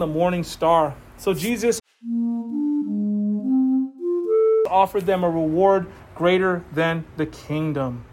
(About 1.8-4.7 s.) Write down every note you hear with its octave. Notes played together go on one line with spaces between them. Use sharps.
A#3
D4
G#3
C4
F4
A4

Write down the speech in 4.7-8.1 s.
offered them a reward greater than the kingdom